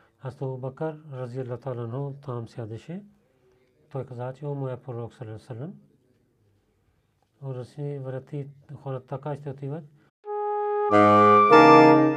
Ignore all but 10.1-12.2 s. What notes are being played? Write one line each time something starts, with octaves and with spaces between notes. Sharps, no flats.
G#4
G#2 D6
C#3 E3 A#3 D#4 A#4 F5 G#5 A5